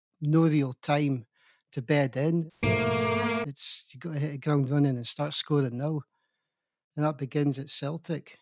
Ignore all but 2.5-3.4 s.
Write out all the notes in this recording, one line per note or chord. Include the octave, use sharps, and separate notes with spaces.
G#2 B2 F3 A3 A#3